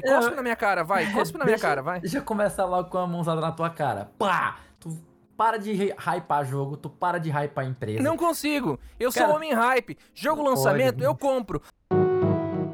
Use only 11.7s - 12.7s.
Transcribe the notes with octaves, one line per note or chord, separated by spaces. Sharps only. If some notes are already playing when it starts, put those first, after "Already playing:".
G#2 D#3 F#3 F#4
G#2 D#3 F#3 E4
D#3 F#3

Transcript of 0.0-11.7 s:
Cospe Eu- na minha cara, vai. Cospe na minha cara, vai. Deixa eu começar logo com a mãozada na tua cara. Pá! Tu para de hy- hypar jogo, tu para de hypar empresa. Não consigo. Eu sou Cara, homem hype. Jogo lançamento, pode. eu compro.